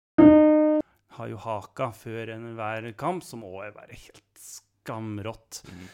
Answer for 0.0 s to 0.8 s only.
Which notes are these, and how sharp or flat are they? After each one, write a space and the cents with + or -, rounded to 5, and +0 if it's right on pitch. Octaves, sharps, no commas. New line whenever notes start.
D#4 -30